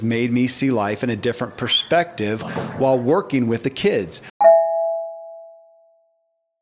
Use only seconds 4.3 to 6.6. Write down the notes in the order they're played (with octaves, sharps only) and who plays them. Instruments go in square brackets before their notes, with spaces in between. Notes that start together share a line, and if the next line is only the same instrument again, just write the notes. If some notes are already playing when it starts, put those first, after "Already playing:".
[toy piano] E5 G#5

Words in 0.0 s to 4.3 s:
made me see life in a different perspective while working with the kids.